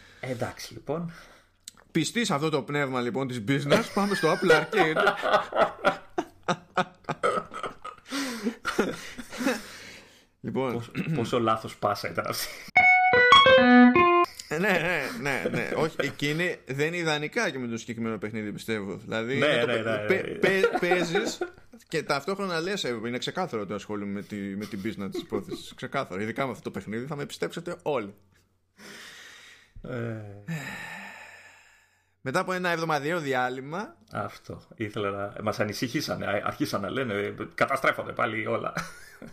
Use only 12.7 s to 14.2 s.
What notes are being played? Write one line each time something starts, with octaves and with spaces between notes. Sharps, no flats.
F#5
B4
C#6
C5
B3
F4